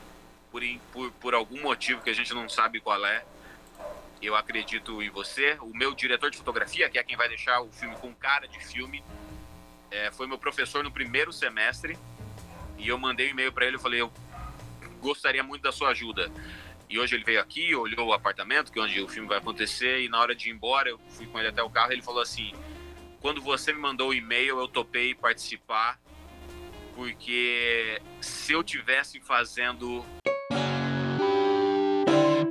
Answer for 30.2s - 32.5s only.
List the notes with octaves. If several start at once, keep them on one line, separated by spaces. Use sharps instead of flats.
C#5
C#3 F#3 A#3 C#4
D4 G4 B5
D3 D#3 G3 C4 E4 D5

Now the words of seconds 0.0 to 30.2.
por, por, por algum motivo que a gente não sabe qual é. Eu acredito em você. O meu diretor de fotografia, que é quem vai deixar o filme com cara de filme, é, foi meu professor no primeiro semestre. E eu mandei um e-mail para ele. Eu falei: Eu gostaria muito da sua ajuda. E hoje ele veio aqui, olhou o apartamento, que é onde o filme vai acontecer. E na hora de ir embora, eu fui com ele até o carro. Ele falou assim: Quando você me mandou o e-mail, eu topei participar. Porque se eu tivesse fazendo